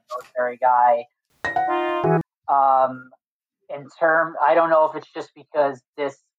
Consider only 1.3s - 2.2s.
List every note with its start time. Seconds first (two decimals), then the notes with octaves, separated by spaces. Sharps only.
1.45 A#6
1.56 F#5
1.68 D#4 F4
2.04 E3 E4 F#4 G#4